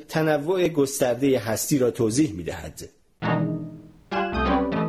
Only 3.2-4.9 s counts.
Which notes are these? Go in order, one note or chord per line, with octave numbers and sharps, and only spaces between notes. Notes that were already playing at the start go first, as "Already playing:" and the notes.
B2 D#3 E3 G#3 D4 D#4
G3 F4 G#5 F#6 E7
C2 A3 D#6 G6
F#3 G3 C4 C#4 B4 D5
E3 A3 D#5